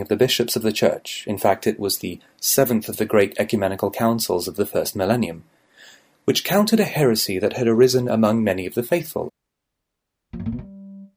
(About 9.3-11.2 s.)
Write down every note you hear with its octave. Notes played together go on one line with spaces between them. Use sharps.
F3
F#2
A2
B2
G3